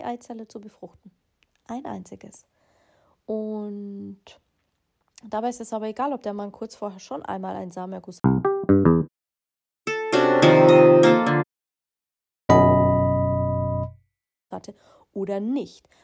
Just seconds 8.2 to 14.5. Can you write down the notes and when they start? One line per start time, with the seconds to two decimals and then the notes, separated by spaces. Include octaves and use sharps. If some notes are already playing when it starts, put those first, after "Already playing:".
8.24 C2
8.45 G4
8.69 G2
8.85 E2
9.87 A4
10.12 C3 C#4 D4 F#4
10.42 C3 D#3 F3
10.68 D#5
11.03 A#3 F4 A4
11.26 D3
12.49 G1 F#2 B2 D#5 B5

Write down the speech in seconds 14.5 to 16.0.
hatte oder nicht,